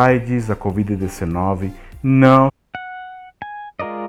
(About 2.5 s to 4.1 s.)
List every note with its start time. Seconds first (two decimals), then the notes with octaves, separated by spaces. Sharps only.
2.75 F#5
3.42 G#5
3.79 G#3 F4 A#4 D5 D#5